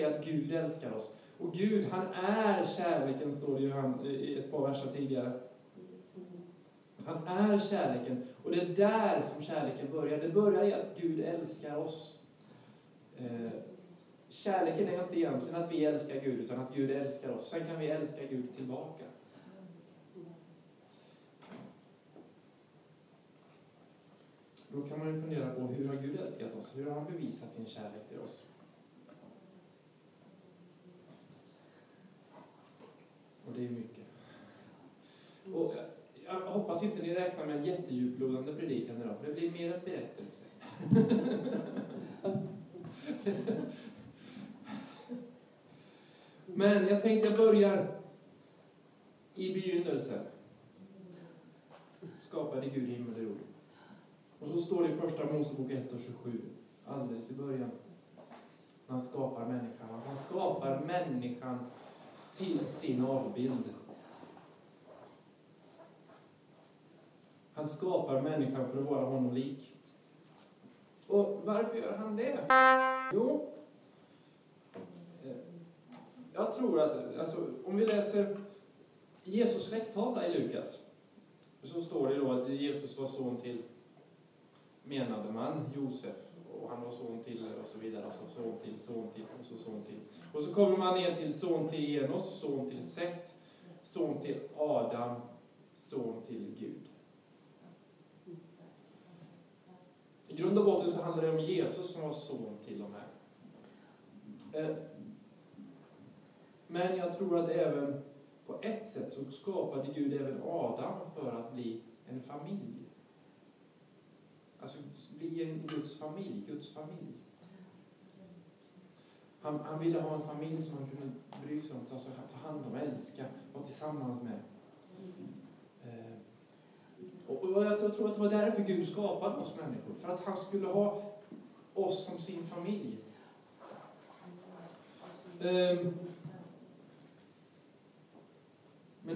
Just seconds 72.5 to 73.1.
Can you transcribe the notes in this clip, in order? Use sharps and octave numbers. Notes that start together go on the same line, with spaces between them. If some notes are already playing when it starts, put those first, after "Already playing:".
Already playing: C4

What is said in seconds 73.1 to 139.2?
Jo, eh, jag tror att, alltså, om vi läser Jesus släkttavla i Lukas, så står det då att Jesus var son till menade man Josef och han var son till och så vidare och så son till, son till och så son till. Och så kommer man ner till son till Enos, son till Set, son till Adam, son till Gud. I grund och botten så handlar det om Jesus som var son till de här. Eh, men jag tror att även på ett sätt så skapade Gud även Adam för att bli en familj. Alltså bli en Guds familj, Guds familj. Han, han ville ha en familj som han kunde bry sig om, ta, ta hand om, älska, vara tillsammans med. Eh, och, och jag tror att det var därför Gud skapade oss människor. För att han skulle ha oss som sin familj. Eh, men